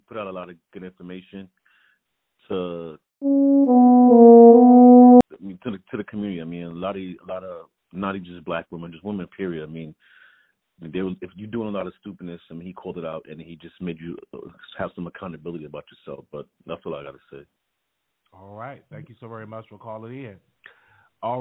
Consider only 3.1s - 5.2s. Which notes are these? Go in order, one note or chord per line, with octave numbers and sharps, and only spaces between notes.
C#4
B3
A#3
B3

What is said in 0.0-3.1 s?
put out a lot of good information to